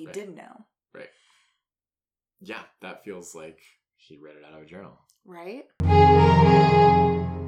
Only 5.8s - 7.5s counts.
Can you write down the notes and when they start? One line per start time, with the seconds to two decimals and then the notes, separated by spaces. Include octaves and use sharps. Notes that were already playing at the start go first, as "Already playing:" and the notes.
Already playing: F2 C3 D#3
5.89 G#4
6.17 A#4
6.46 G#4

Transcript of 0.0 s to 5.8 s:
he Right. didn't know, Right. Yeah, that feels like he read it out of a journal. right?